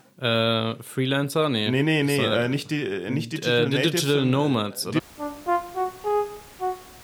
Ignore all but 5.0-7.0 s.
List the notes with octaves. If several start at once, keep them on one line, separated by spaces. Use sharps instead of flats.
D4
F4
F#4
G#4
F#4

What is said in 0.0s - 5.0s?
äh, Freelancer? Nee. Nee, nee, nee, So, äh, nicht, die, äh, nicht Digital äh, Natives, Digital sondern- Nomads, oder?